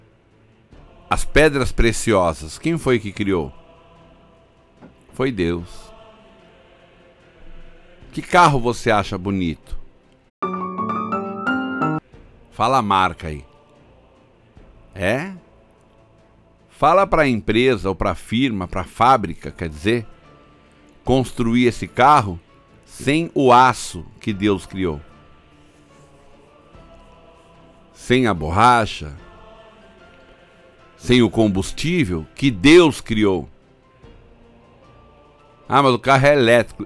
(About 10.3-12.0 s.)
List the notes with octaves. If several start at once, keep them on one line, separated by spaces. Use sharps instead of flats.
F#3 D6
D6
C#6
A2 C#6
D6
D#6
G3 E6
C4 F6
D#3 E6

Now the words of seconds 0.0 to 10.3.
As pedras preciosas, quem foi que criou? Foi Deus. Que carro você acha bonito?